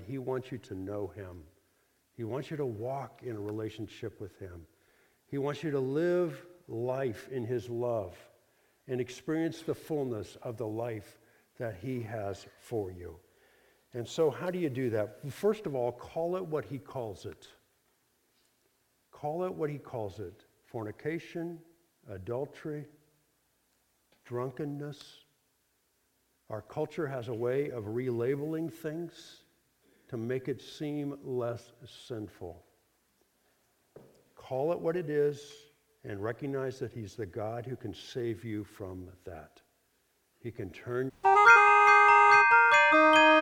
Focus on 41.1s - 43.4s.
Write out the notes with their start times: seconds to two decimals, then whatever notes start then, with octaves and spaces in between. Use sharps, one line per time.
41.24 G4 A#5
41.35 G#4
41.45 A#4 D6 G6 C7 D#7
41.56 G#4
41.67 A#5
41.87 D6 G6 C7 D#7
42.08 A#5
42.30 D6 G6 C7 D#7
42.51 A#4 A#5
42.72 D5 D6 G6 C7 D#7
42.92 D#4 D#6
43.13 G#6 D#7 G7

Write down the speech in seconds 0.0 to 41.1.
He wants you to know Him. He wants you to walk in a relationship with Him. He wants you to live life in His love and experience the fullness of the life that He has for you. And so, how do you do that? First of all, call it what He calls it. Call it what He calls it fornication, adultery, drunkenness. Our culture has a way of relabeling things to make it seem less sinful. Call it what it is and recognize that He's the God who can save you from that. He can turn